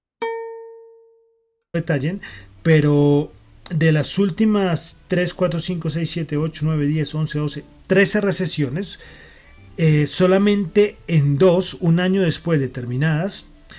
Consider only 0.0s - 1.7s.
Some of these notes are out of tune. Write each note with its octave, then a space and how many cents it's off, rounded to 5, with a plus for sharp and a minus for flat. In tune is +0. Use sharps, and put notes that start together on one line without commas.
A#4 -40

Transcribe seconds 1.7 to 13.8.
detallen, pero de las últimas 3, 4, 5, 6, 7, 8, 9, 10, 11, 12, 13 recesiones, eh, solamente en dos, un año después de terminadas,